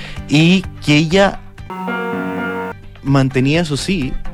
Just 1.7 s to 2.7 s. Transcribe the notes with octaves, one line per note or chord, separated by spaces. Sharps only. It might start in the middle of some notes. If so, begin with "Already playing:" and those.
Already playing: F#3
A#3
F#2
A#3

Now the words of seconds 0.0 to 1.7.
y que ella